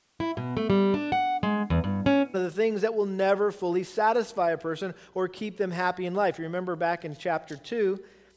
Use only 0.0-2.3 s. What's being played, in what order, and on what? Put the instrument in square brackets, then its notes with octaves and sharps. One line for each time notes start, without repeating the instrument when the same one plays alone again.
[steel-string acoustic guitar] E4
B2
A3
G3
D4
F#5
G#3
E2
G2
C#4